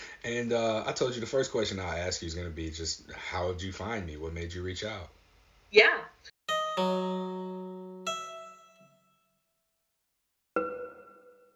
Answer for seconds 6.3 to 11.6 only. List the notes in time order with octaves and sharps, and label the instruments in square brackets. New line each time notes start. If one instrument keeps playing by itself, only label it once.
[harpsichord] D#5
F#3
E5
[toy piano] B4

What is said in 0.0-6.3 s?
And uh, I told you the first question I'll ask you is going to be just how did you find me? What made you reach out? Yeah.